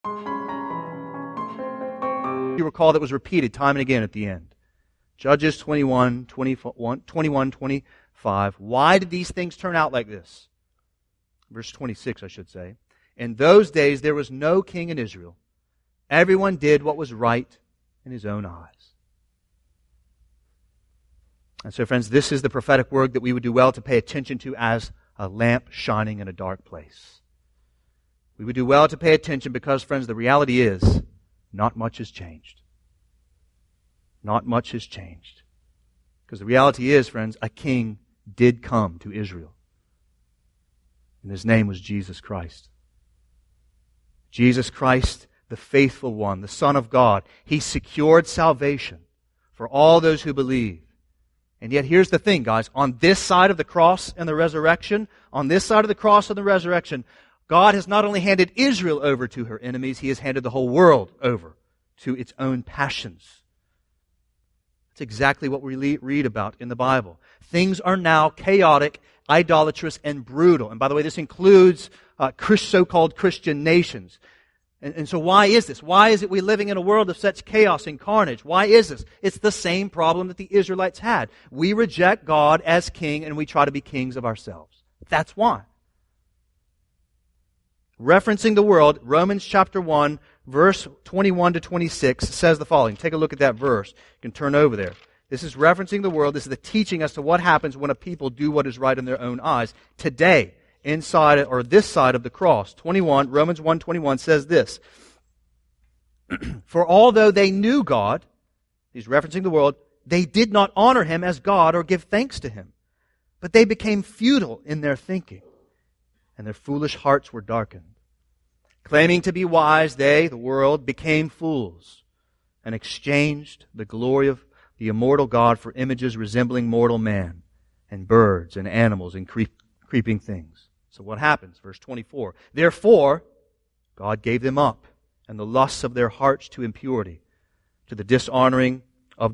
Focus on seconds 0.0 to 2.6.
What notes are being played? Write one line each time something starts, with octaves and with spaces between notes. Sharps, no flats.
G#3 C6
C#4 B5
C#4 A#5
E3 B5
C#4
C#4
A3 C6
C4
C4
C4 C#6
C3 D6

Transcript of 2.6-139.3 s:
you recall that was repeated time and again at the end. Judges 21, 21, 21 25. Why did these things turn out like this? Verse 26, I should say. In those days there was no king in Israel Everyone did what was right in his own eyes. And so, friends, this is the prophetic word that we would do well to pay attention to as a lamp shining in a dark place. We would do well to pay attention because, friends, the reality is not much has changed. Not much has changed. Because the reality is, friends, a king did come to Israel. And his name was Jesus Christ. Jesus Christ the faithful one, the Son of God. He secured salvation for all those who believe. And yet here's the thing, guys. On this side of the cross and the resurrection, on this side of the cross and the resurrection, God has not only handed Israel over to her enemies, He has handed the whole world over to its own passions. That's exactly what we read about in the Bible. Things are now chaotic, idolatrous, and brutal. And by the way, this includes uh, so-called Christian nations. And, and, so why is this? Why is it we living in a world of such chaos and carnage? Why is this? It's the same problem that the Israelites had. We reject God as king and we try to be kings of ourselves. That's why. Referencing the world, Romans chapter 1, verse 21 to 26 says the following. Take a look at that verse. You can turn over there. This is referencing the world. This is the teaching as to what happens when a people do what is right in their own eyes. Today, inside or this side of the cross. 21, Romans 1:21 says this. For although they knew God, he's referencing the world, they did not honor him as God or give thanks to him. But they became futile in their thinking, and their foolish hearts were darkened. Claiming to be wise, they, the world, became fools and exchanged the glory of the immortal God for images resembling mortal man and birds and animals and creep, creeping things. So what happens? Verse 24. Therefore, God gave them up and the lusts of their hearts to impurity, to the dishonoring of